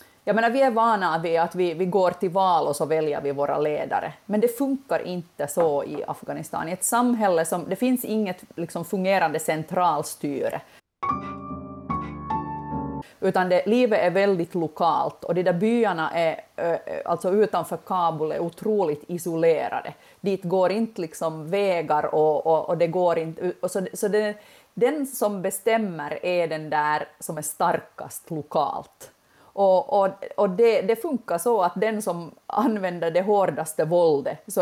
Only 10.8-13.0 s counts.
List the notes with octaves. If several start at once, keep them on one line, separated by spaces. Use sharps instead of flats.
C#6
F2 C#3 G3 D6
F2 C#3 G3
D2 D3 F3 C#6
D2 D3 F3 A5
D2 C#3 G3 A#3 C#4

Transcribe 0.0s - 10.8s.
jag menar, vi är vana vid att vi, vi går till val och så väljer vi våra ledare, men det funkar inte så i Afghanistan. I ett samhälle som, det finns inget liksom, fungerande centralstyre,